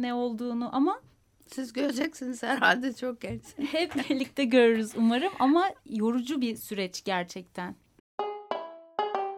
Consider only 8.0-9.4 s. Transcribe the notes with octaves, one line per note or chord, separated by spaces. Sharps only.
G#4
E4
G#4
G4